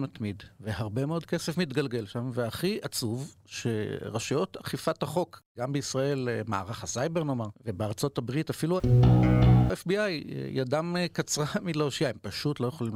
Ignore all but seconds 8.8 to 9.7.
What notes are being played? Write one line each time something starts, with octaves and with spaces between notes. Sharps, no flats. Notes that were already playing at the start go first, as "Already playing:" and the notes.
B2
B1
B2
B1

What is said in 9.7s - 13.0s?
ה-FBI, ידם אה, קצרה מלהושיע, הם פשוט לא יכולים